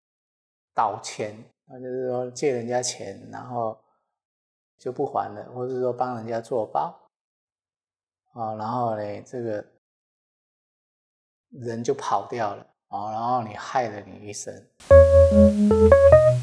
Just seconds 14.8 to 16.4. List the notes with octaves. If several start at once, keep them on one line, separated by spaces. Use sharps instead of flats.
E2 C#5
G#3
E2 A4
C#5
B2 D#5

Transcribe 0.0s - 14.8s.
倒钱，那就是说借人家钱，然后就不还了，或者说帮人家做保啊，然后呢，这个人就跑掉了啊，然后你害了你一生。